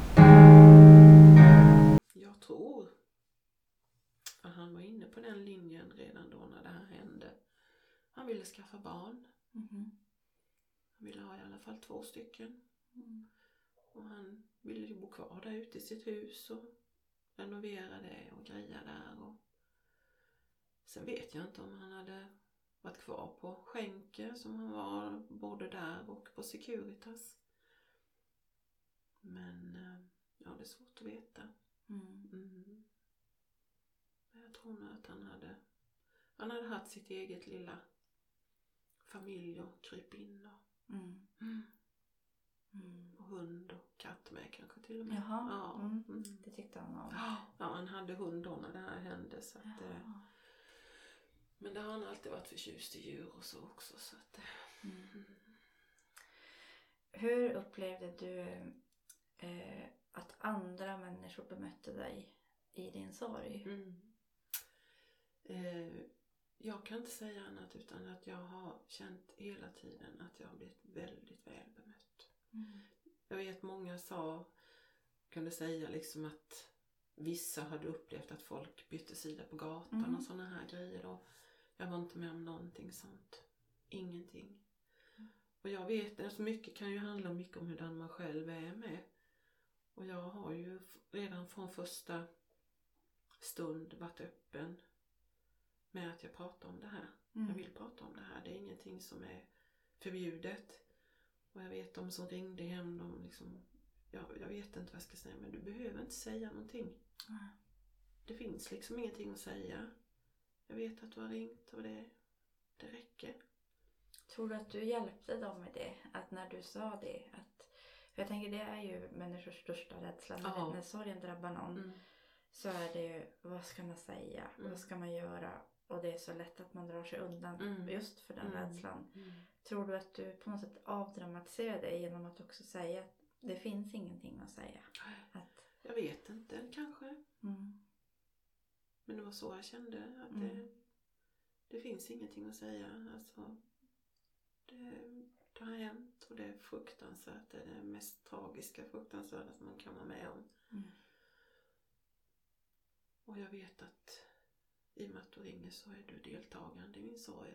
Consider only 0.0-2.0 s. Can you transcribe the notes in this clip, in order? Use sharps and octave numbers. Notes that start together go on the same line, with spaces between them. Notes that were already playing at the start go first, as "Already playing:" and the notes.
D#2 D#3 G#3
C#3 G#3 D#4 A#4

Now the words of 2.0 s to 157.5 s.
Jag tror att han var inne på den linjen redan då när det här hände. Han ville skaffa barn. Mhm. Han ville ha i alla fall två stycken. Mm. Och han ville ju bo kvar där ute i sitt hus och renovera det och greja där. Och... Sen vet jag inte om han hade varit kvar på Skänke som han var både där och på Securitas. Men eh, ja, det är svårt att veta. Mm. Mm. Men Jag tror nog att han hade, han hade haft sitt eget lilla familj och kryp in och, Mm. Mm. Mm. hund och katt med kanske till och med. Jaha. Ja. Mm. Mm. Det tyckte han om. Ja, han hade hund då när det här hände så att, eh. Men det har han alltid varit förtjust i djur och så också. Så att, Mm. Hur upplevde du eh, att andra människor bemötte dig i din sorg? mm. eh, jag kan inte säga annat utan att jag har känt hela tiden att jag har blivit väldigt väl bemött. Mm. Jag vet många sa, kunde säga liksom att vissa hade upplevt att folk bytte sida på gatan Mm. och sådana här grejer. Och jag var inte med om någonting sånt. Ingenting. Mm. Och jag vet, alltså mycket kan ju handla mycket om hur man själv är med. Och jag har ju redan från första stund varit öppen med att jag pratar om det här. Mm. Jag vill prata om det här. Det är ingenting som är förbjudet. Och jag vet de som ringde hem, de liksom, jag, jag vet inte vad jag ska säga, men du behöver inte säga någonting. Nej. Det finns liksom ingenting att säga. Jag vet att du har ringt och det, det räcker. Tror du att du hjälpte dem med det? Att när du sa det? Att, för jag tänker det är ju människors största rädsla. När, när sorgen drabbar någon Mm. så är det ju vad ska man säga? Mm. Vad ska man göra? Och det är så lätt att man drar sig undan Mm. just för den Mm. rädslan. Mm. Tror du att du på något sätt avdramatiserar det genom att också säga att det finns ingenting att säga? Att, Jag vet inte, kanske. mm, Men det var så jag kände. Att det, Mm. det finns ingenting att säga. Alltså, det, det har hänt och det är fruktansvärt. Det är det mest tragiska, fruktansvärda som man kan vara med om. mm, Och jag vet att i och med att du ringer så är du deltagande i min sorg.